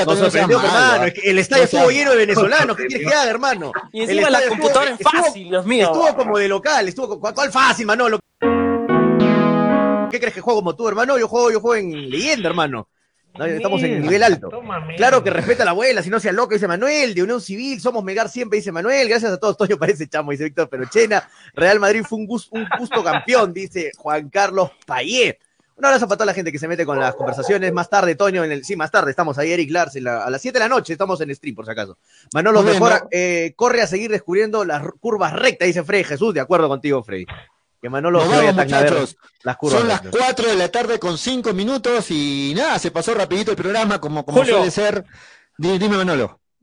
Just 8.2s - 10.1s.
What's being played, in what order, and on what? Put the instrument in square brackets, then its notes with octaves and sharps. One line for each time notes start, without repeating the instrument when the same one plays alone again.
[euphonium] A#3 [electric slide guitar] C#4 A#4
[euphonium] E3 [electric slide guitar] A3 F#4 [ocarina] B3
[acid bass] G#3
[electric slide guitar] C#4 B4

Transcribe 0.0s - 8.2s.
Nos sorprendió, hermano. el estadio estuvo lleno de venezolanos. ¿Qué quieres que haga, hermano? Y encima la computadora es fácil, Dios mío. Estuvo como de local. Estuvo, ¿Cuál fácil, Manolo?